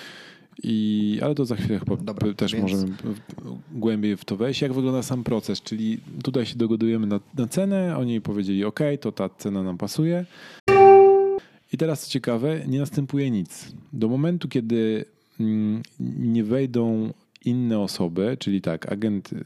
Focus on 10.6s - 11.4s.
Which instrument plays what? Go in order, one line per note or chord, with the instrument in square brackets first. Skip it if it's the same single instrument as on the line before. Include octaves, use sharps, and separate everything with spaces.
[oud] G4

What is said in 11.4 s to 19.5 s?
I teraz co ciekawe, nie następuje nic. Do momentu, kiedy mm, nie wejdą inne osoby, czyli tak, agent